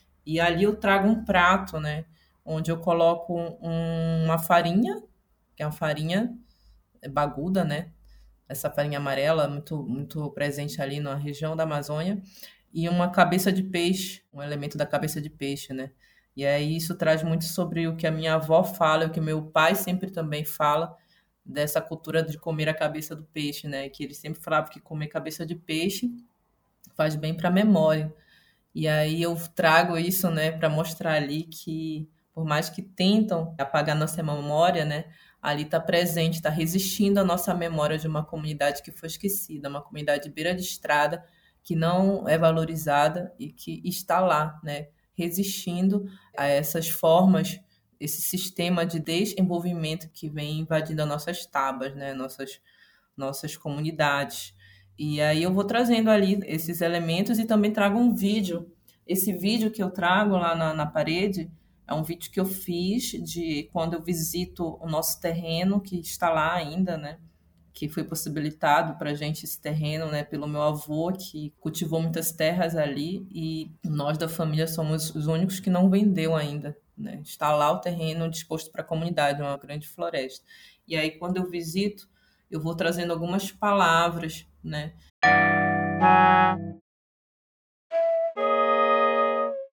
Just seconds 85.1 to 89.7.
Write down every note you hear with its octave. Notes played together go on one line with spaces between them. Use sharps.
G2 E3 D5 F#5
F#3 G#5
E5
A#3 G#4 C#5 D#5